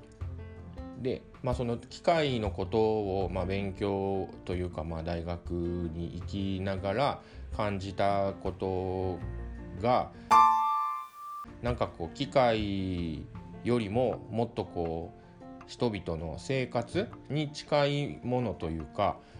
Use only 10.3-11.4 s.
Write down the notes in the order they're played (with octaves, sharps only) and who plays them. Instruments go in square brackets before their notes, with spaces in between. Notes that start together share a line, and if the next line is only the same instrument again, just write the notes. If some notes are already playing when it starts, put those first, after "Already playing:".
[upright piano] A5 C6 D6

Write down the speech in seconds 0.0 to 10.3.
で、まあ、その機械のことをまあ勉強というかまあ大学に行きながら感じたことが